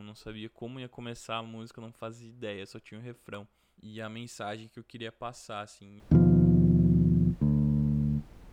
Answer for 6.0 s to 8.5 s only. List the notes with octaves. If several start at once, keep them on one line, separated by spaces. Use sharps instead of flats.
D#2 B2 F3
D2